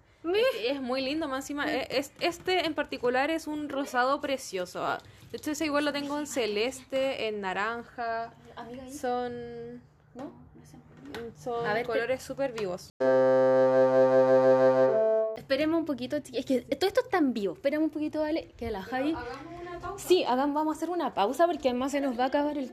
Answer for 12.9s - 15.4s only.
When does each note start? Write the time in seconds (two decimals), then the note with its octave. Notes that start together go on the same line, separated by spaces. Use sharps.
13.01 C3
14.88 A3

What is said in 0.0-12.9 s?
Es, es muy lindo, más encima. eh, es- Este en particular es un rosado precioso. ah. De hecho, ese igual lo tengo en celeste, en naranja. Amiga. Son, ¿No? No sé. son A ver, colores súper vivos.